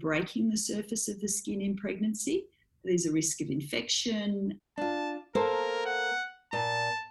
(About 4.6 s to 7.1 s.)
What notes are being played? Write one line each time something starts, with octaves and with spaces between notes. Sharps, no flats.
D4 F4 A5
A#3 A4 A#4 C5
F#5
A#2 A5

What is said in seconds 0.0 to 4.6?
breaking the surface of the skin in pregnancy. There's a risk of infection